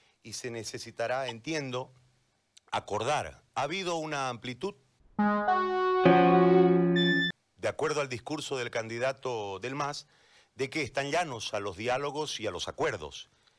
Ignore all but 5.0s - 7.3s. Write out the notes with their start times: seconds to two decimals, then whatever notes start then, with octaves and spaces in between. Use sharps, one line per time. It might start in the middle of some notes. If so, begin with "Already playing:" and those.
5.19 G#3
5.48 F#4
6.05 F3 C#4
6.96 A6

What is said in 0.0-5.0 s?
y se necesitará, entiendo, acordar. Ha habido una amplitud,